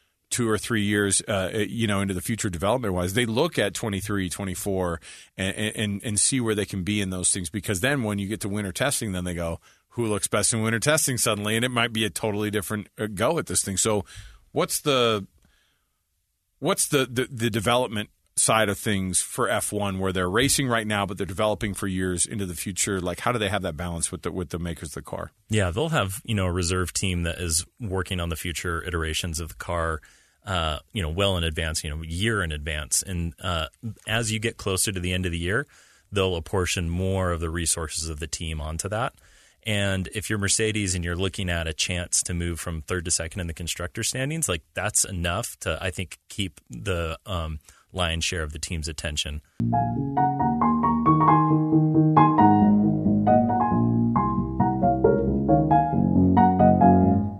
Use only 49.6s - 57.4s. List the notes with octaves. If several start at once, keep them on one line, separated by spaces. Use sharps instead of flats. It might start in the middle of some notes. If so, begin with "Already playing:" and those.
Already playing: A#1
D#2 F5 G#5
C#3
C#3 F#5 A#5
D#2 F#5 A#5
D#2 G#5 C6
D#2 A#5 C#6
D#3 C#6
A#5 C#6
D#3 G#5 C6
D#3
D#3
D#3
D#3 G#5 C6
G#2 F#5 A#5
G#1
D#3
G#1
A#2 D#5 F#5
A#2 F#5 A#5
G#5 C6
A#1
A#2
C2 G#5 C6
C2
C2 F#5 A#5
C2 C#5 F5
C#2 A#4 C#5
C#2
D#3 C#5 F5
D#3 F5 G#5
F#1
F#2
F#2 F#5 A#5
F#1 D#5 F#5
F#2 F5 G#5
G#1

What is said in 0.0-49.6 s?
two or three years, uh, you know, into the future development wise, they look at 23, 24 and, and, and see where they can be in those things. Because then when you get to winter testing, then they go, who looks best in winter testing suddenly? And it might be a totally different uh, go at this thing. So what's the, what's the, the, the development side of things for F1 where they're racing right now, but they're developing for years into the future? Like, how do they have that balance with the, with the makers of the car? Yeah, they'll have you know a reserve team that is working on the future iterations of the car. Uh, you know, well in advance, you know, year in advance, and uh, as you get closer to the end of the year, they'll apportion more of the resources of the team onto that. And if you're Mercedes and you're looking at a chance to move from third to second in the constructor standings, like that's enough to, I think, keep the um, lion's share of the team's attention